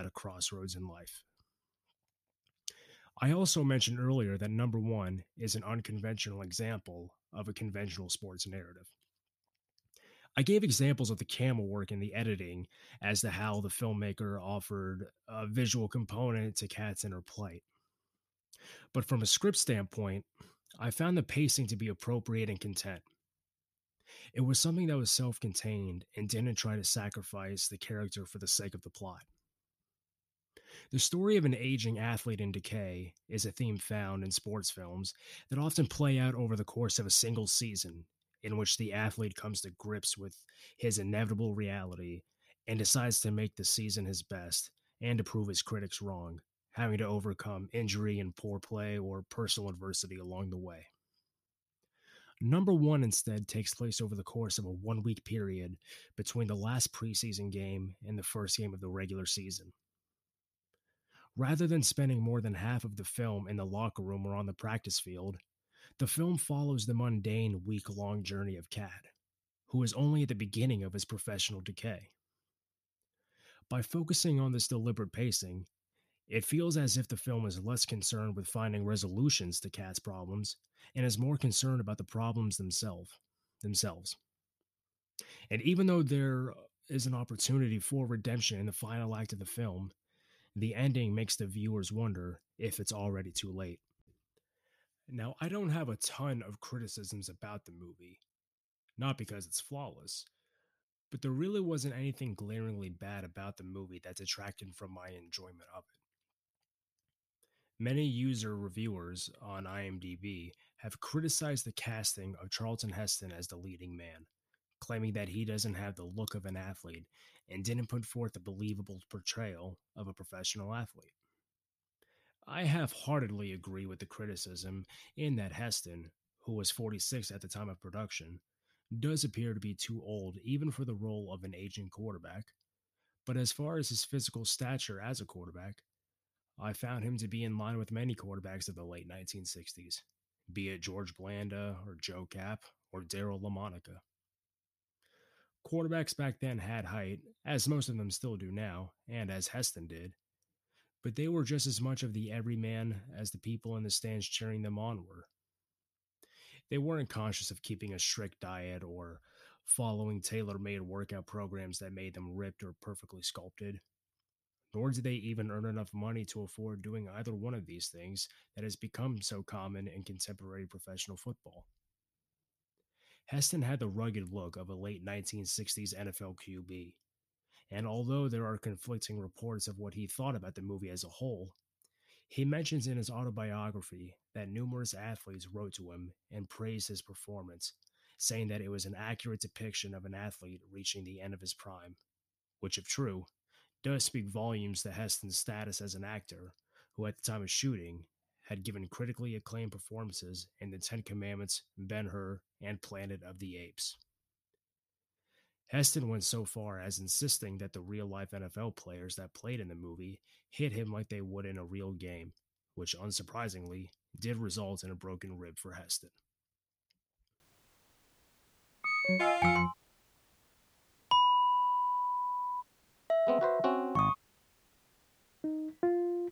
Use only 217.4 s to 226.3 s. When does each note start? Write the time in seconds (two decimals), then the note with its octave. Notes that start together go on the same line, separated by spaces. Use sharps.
218.84 D#6 C#7
219.05 F#3 C#5
219.20 F4 D#5 G#5 E6
219.42 F2 F3 G#5 E6 C#7
219.56 C6
221.11 B5
223.10 E5
223.27 G#3 B3 C4
223.41 F#4 B4 C5
223.64 C4 C#4 F#4
223.95 G#1 C#6 D#6
225.44 D#4
225.83 F4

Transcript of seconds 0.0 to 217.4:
a crossroads in life. I also mentioned earlier that number one is an unconventional example of a conventional sports narrative. I gave examples of the camera work and the editing as to how the filmmaker offered a visual component to Cat's inner plight. But from a script standpoint, I found the pacing to be appropriate and content. It was something that was self contained and didn't try to sacrifice the character for the sake of the plot. The story of an aging athlete in decay is a theme found in sports films that often play out over the course of a single season, in which the athlete comes to grips with his inevitable reality and decides to make the season his best and to prove his critics wrong, having to overcome injury and poor play or personal adversity along the way. Number one instead takes place over the course of a one week period between the last preseason game and the first game of the regular season. Rather than spending more than half of the film in the locker room or on the practice field, the film follows the mundane week long journey of Cat, who is only at the beginning of his professional decay. By focusing on this deliberate pacing, it feels as if the film is less concerned with finding resolutions to Cat's problems and is more concerned about the problems themselves. Themselves. And even though there is an opportunity for redemption in the final act of the film, the ending makes the viewers wonder if it's already too late. Now, I don't have a ton of criticisms about the movie, not because it's flawless, but there really wasn't anything glaringly bad about the movie that detracted from my enjoyment of it. Many user reviewers on IMDb have criticized the casting of Charlton Heston as the leading man, claiming that he doesn't have the look of an athlete and didn't put forth a believable portrayal of a professional athlete. I half heartedly agree with the criticism in that Heston, who was 46 at the time of production, does appear to be too old even for the role of an aging quarterback. But as far as his physical stature as a quarterback, I found him to be in line with many quarterbacks of the late 1960s, be it George Blanda or Joe Kapp or Daryle Lamonica. Quarterbacks back then had height, as most of them still do now, and as Heston did, but they were just as much of the everyman as the people in the stands cheering them on were. They weren't conscious of keeping a strict diet or following tailor made workout programs that made them ripped or perfectly sculpted. Nor did they even earn enough money to afford doing either one of these things that has become so common in contemporary professional football. Heston had the rugged look of a late 1960s NFL QB. And although there are conflicting reports of what he thought about the movie as a whole, he mentions in his autobiography that numerous athletes wrote to him and praised his performance, saying that it was an accurate depiction of an athlete reaching the end of his prime, which, if true, does speak volumes to Heston's status as an actor, who at the time of shooting had given critically acclaimed performances in The Ten Commandments, Ben Hur, and Planet of the Apes. Heston went so far as insisting that the real life NFL players that played in the movie hit him like they would in a real game, which unsurprisingly did result in a broken rib for Heston.